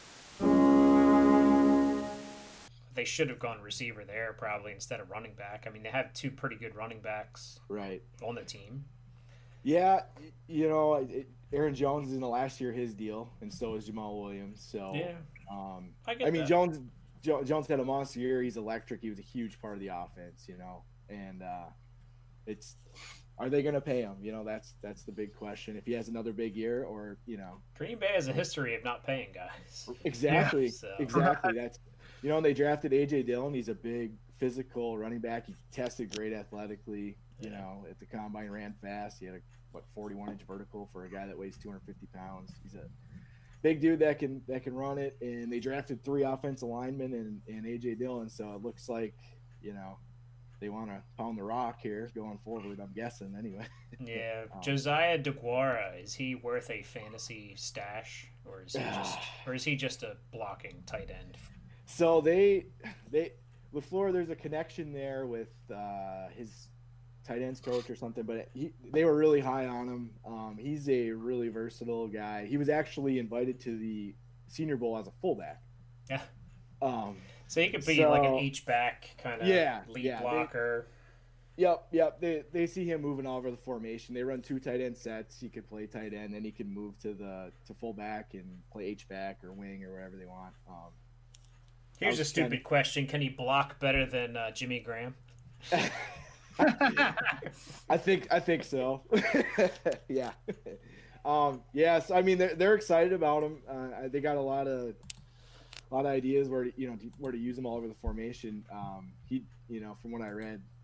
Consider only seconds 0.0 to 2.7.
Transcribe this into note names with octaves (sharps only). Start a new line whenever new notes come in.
C#2 G#3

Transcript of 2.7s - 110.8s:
they should have gone receiver there probably instead of running back. I mean, they have two pretty good running backs right, on the team. yeah, you know, it, Aaron Jones is in the last year of his deal, and so is Jamaal Williams. So Yeah. um, I get I mean that. Jones jo- Jones had a monster year. He's electric. He was a huge part of the offense, you know, and uh, it's. Are they going to pay him? You know, that's that's the big question. If he has another big year, or you know, Green Bay has a history of not paying guys. Exactly. so- Exactly. That's you know, and they drafted AJ Dillon. He's a big physical running back. He tested great athletically. You Yeah. know, at the combine ran fast. He had a what 41 inch vertical for a guy that weighs 250 pounds. He's a big dude that can that can run it. And they drafted three offensive linemen and, and AJ Dillon. So it looks like you know they want to pound the rock here going forward. I'm guessing anyway. Yeah, Um, Josiah DeGuara is he worth a fantasy stash, or is he just, or is he just a blocking tight end? So they they Lafleur, there's a connection there with uh, his tight ends coach or something, but he, they were really high on him. Um, he's a really versatile guy. He was actually invited to the Senior Bowl as a fullback. Yeah. Um, So he could be like an H back kind of Yeah, lead yeah, they- blocker. Yep, yep. They they see him moving all over the formation. They run two tight end sets. He could play tight end, then he can move to the to fullback and play H back or wing or whatever they want. Um, Here's a stupid kinda- question: Can he block better than uh, Jimmy Graham? I think I think so. yeah. Um, yes, I mean they're they're excited about him. Uh, they got a lot of a lot of ideas where to, you know where to use him all over the formation. Um, he you know from what I read,